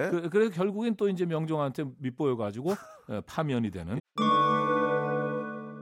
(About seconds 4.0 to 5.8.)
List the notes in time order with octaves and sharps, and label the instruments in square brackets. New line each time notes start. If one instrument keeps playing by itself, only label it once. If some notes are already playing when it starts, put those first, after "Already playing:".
[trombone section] D3 [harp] A3 D4 D#4 [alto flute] B4 [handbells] C#6 D6